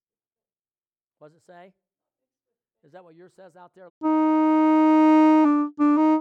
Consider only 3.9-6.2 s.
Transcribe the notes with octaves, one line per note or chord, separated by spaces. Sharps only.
D#4
D4
D4
D#4